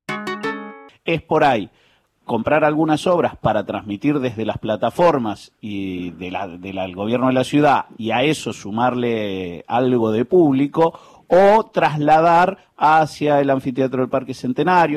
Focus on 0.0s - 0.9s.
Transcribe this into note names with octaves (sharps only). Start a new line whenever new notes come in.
G#3 F#4
F#4
C#4 A4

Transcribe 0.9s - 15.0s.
es por ahí comprar algunas obras para transmitir desde las plataformas y de la, del gobierno de la ciudad y a eso sumarle algo de público o trasladar hacia el anfiteatro del Parque Centenario.